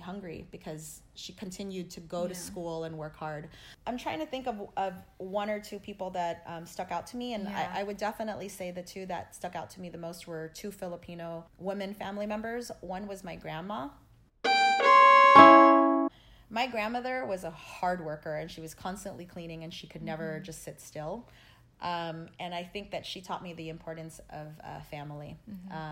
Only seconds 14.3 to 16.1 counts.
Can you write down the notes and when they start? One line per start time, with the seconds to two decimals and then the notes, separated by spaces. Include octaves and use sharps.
14.44 G5
14.82 C#5 C6
15.35 C#4 E4